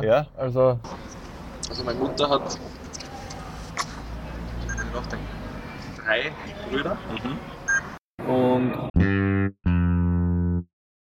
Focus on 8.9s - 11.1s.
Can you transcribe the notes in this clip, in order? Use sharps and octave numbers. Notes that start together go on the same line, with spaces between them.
F2
G2
F2